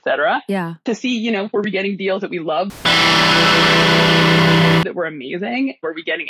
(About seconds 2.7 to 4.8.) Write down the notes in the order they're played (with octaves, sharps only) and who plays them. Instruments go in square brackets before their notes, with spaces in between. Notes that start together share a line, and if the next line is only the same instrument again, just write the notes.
[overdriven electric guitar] E3 G3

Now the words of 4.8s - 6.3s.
that were amazing? Were we getting